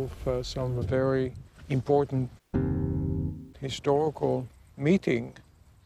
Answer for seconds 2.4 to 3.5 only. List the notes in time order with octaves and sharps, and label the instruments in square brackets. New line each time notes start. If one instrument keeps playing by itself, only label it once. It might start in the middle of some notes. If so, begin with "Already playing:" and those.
[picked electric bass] F#1 D#2 C3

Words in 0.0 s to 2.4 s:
of uh, some very important